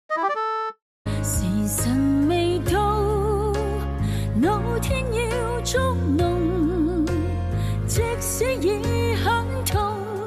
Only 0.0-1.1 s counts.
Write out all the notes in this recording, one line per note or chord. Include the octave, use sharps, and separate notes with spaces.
D#5
E4
G4
D5
A4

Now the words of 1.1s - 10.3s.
时辰未到，老天要捉弄，即使已很痛，